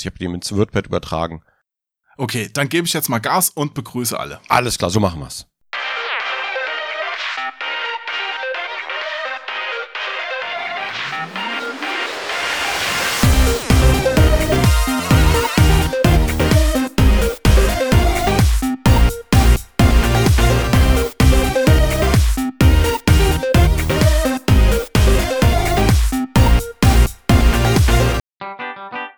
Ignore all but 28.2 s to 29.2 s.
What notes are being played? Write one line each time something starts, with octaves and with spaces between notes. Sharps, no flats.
G3
B3 D4 G4
G3
B3 D4 G4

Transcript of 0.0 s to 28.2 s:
Ich habe den ins WordPad übertragen. Okay, dann gebe ich jetzt mal Gas und begrüße alle. Alles klar, so machen wir's.